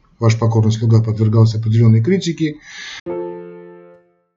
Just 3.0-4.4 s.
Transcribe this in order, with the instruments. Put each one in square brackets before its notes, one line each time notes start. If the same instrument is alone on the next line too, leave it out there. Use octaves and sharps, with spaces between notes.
[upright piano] F3 A4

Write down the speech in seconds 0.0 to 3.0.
ваш покорный слуга подвергался определенной критике.